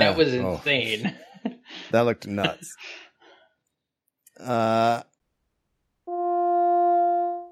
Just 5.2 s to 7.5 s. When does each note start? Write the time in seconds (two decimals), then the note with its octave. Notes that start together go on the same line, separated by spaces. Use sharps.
6.09 F4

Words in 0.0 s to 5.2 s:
that was Oh. insane. That looked nuts. uh,